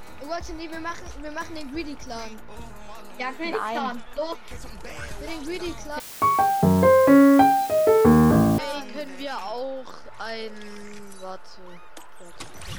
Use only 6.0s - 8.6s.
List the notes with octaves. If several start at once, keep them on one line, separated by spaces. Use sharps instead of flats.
C#6
G5
F#2
C5
C#4
G5
D#5
A4
D#2
A1